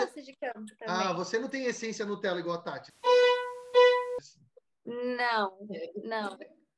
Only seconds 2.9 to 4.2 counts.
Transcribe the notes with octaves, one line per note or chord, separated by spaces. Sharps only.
B4
B4